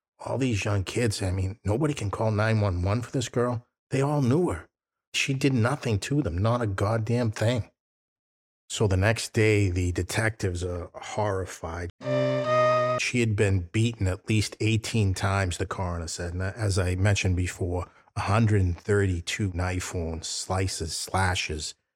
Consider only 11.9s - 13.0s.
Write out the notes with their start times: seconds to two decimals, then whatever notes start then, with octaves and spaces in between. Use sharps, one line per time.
12.04 C3 D5
12.47 B2 D#5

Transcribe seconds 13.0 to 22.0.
She had been beaten at least 18 times, the coroner said. And as I mentioned before, 132 knife wounds, slices, slashes,